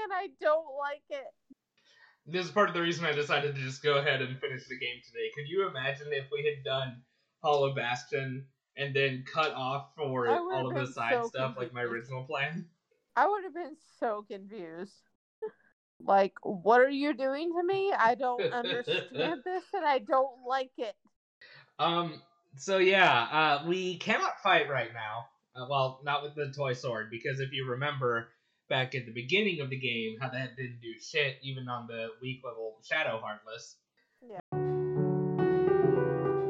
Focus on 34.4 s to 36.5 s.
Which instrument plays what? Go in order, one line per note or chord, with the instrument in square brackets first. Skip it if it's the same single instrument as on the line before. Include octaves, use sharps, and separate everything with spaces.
[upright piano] D2 F#4
D3 F#3
E2 F#4
G4
C#3 E3
B4
G4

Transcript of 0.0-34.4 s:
and I don't like it. This is part of the reason I decided to just go ahead and finish the game today. Could you imagine if we had done Hollow Bastion and then cut off for all of the side so stuff like my original plan? I would have been so confused. Like, what are you doing to me? I don't understand this, and I don't like it. Um. So yeah, uh, we cannot fight right now. Uh, well, not with the toy sword because if you remember back at the beginning of the game, how that didn't do shit even on the weak level Shadow Heartless. Yeah.